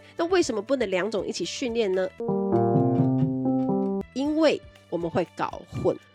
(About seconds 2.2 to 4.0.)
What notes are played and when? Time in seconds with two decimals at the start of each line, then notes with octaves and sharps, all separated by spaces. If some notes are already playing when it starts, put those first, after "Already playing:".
Already playing: A#3
2.28 G3
2.52 A#2
2.74 C3
2.98 C3
3.22 C3
3.45 C4
3.69 G3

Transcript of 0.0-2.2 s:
那为什么不能两种一起训练呢？